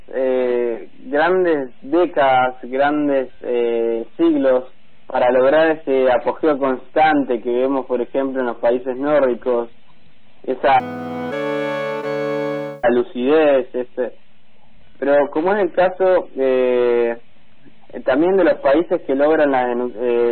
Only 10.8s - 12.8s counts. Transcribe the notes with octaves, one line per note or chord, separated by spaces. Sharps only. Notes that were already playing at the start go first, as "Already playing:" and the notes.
Already playing: G#2 E3 B3
D3 A3 D4 A4 C#5
D3 A3 D4 A4 C#5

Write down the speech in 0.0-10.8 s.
eh, grandes décadas grandes eh, siglos para lograr ese apogeo constante que vemos por ejemplo en los países nórdicos esa